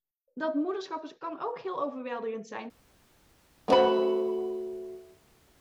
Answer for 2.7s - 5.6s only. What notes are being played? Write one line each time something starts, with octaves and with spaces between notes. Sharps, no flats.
A3 F4 F#4 C5 B5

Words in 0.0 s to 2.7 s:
dat moederschap kan ook heel overweldigend zijn.